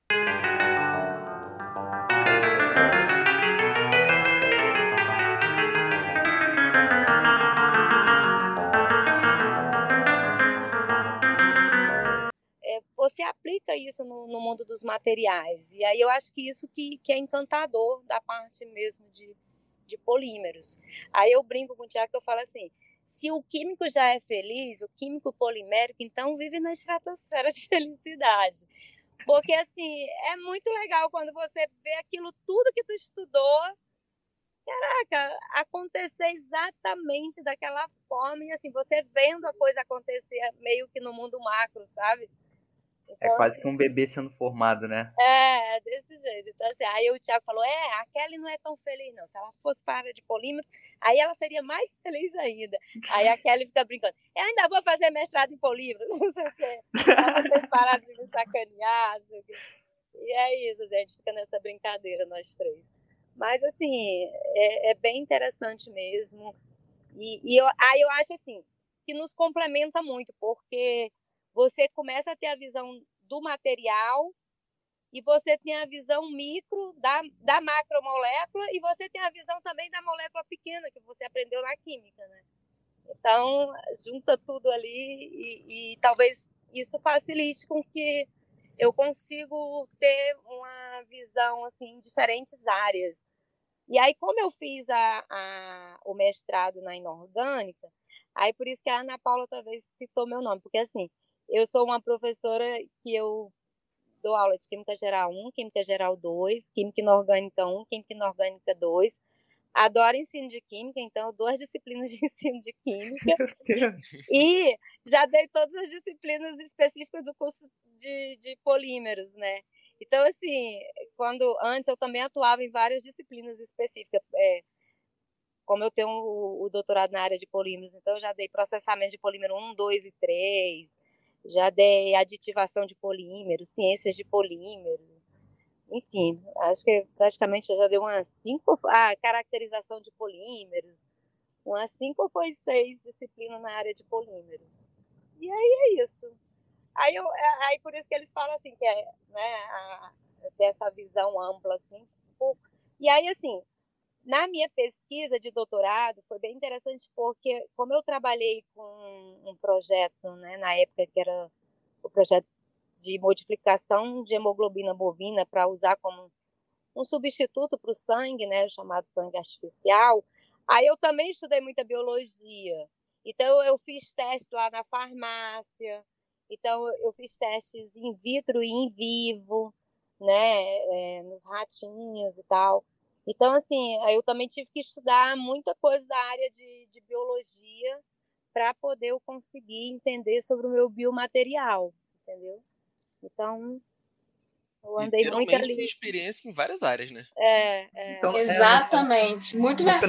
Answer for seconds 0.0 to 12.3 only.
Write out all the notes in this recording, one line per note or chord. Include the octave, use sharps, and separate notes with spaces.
G#3 G#4
G2 G4
G#3 F#4
G2 F#4
D3
F#2
A3
F3
G2
G3
G2
G3
A#2 F#4
C2 F4
A3 E4
C2 D4
D#2 C4
F#3 F4
C#3 F#4
C#3 G4
F#3 G#4
B2 A4
B2 A#4
E2 B4
E3 C5
E3 C5
C2 C5
A#4
C3 A4
F#3 G#4
A2
G4
A2
F#4
A3
D#3 G4
A3 G#4
D#3 G#4
G2 G4
F2
D#4
F3 E4
C#3 D#4
C#3 C#4
F2 C4
F2 B3
D#3 A#3
C3 A#3
D3 A#3
D3 A#3
F3 A3
G#3 A#3
C#3 A#3
F#3
F#3
F2
A2 A3
A3 A#3
A2 D#4
E3 A#3
B2 A3
E2
E2 A#3
E2 C4
A2 D4
G#3
G#3 C4
A2
A3 A#3
A2 A#3
A2
F3 C4
F#3 C4
F#3 C4
F#3 B3
C#2
A#3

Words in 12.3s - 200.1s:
é, você aplica isso no, no, mundo dos materiais. E aí eu acho que isso que, que é encantador da parte mesmo de, de polímeros. Aí eu brinco com o Tiago que eu falo assim: se o químico já é feliz, o químico polimérico, então vive na estratosfera de felicidade. Porque, assim, é muito legal quando você vê aquilo tudo que tu estudou, caraca, acontecer exatamente daquela forma. E, assim, você vendo a coisa acontecer meio que no mundo macro, sabe? Então, é quase assim, que um bebê sendo formado, né? É, desse jeito. Então, assim, aí o Thiago falou: é, a Kelly não é tão feliz, não. Se ela fosse para a área de polímero, aí ela seria mais feliz ainda. Aí a Kelly fica brincando: eu ainda vou fazer mestrado em polímeros, não sei o quê. Pra vocês pararem de me sacanear, não sei o quê. E é isso, gente fica nessa brincadeira, nós três. Mas, assim, é, é bem interessante mesmo. E, e eu, aí eu acho, assim, que nos complementa muito, porque você começa a ter a visão do material e você tem a visão micro da, da macromolécula e você tem a visão também da molécula pequena que você aprendeu na química, né? Então, junta tudo ali e, e talvez isso facilite com que eu consigo ter uma visão assim em diferentes áreas. E aí, como eu fiz a, a, o mestrado na inorgânica, aí por isso que a Ana Paula talvez citou meu nome, porque assim, eu sou uma professora que eu dou aula de Química Geral 1, Química Geral 2, Química Inorgânica 1, Química Inorgânica 2. adoro ensino de química, então duas disciplinas de ensino de química. e já dei todas as disciplinas específicas do curso de, de polímeros, né? Então, assim, quando antes eu também atuava em várias disciplinas específicas. É, como eu tenho o, o, doutorado na área de polímeros, então eu já dei processamento de polímero 1, 2 e 3, já dei aditivação de polímeros, ciências de polímero, enfim, acho que praticamente já deu umas cinco, ah, caracterização de polímeros, umas cinco ou seis disciplinas na área de polímeros. E aí é isso. Aí, eu, é, aí por isso que eles falam assim, que é, né, a, dessa visão ampla, assim. E aí, assim, na minha pesquisa de doutorado, foi bem interessante porque, como eu trabalhei com um projeto, né, na época que era o projeto de modificação de hemoglobina bovina para usar como um substituto para o sangue, né, chamado sangue artificial. Aí eu também estudei muita biologia. Então eu fiz testes lá na farmácia. Então eu fiz testes in vitro e in vivo, né, é, nos ratinhos e tal. Então assim, eu também tive que estudar muita coisa da área de, de biologia para poder eu conseguir entender sobre o meu biomaterial, entendeu? Então, eu andei muito ali. experiência em várias áreas, né? É, é. Então, Exatamente. muito no versátil.